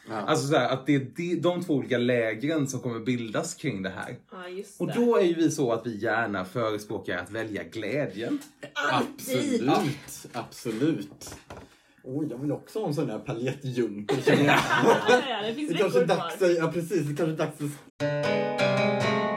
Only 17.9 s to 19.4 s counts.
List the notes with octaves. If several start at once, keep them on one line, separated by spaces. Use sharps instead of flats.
D3
G#3 B3
C3 G3 F5 G5 G#5
G#3
F3 F#3 G#3 A3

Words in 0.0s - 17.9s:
Ja. Alltså så här, att det är de, de två olika lägren som kommer bildas kring det här. Ja just Och det. då är ju vi så att vi gärna förespråkar att välja glädjen. Alltid. Absolut, absolut. Oj, jag vill också ha en sån där paljettjumper känner jag. Ja, ja, det finns Det kanske dags att, ja, precis, det kanske är dags